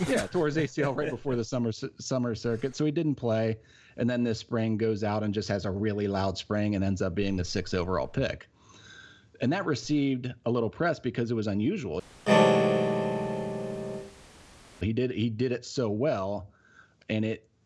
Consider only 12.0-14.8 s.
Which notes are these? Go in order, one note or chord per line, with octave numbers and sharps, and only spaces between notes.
G#2 C3 E3 F#3 A3 D4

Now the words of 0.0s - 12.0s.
yeah, tore his ACL right before the summer summer circuit, so he didn't play. And then this spring goes out and just has a really loud spring and ends up being the sixth overall pick. And that received a little press because it was unusual.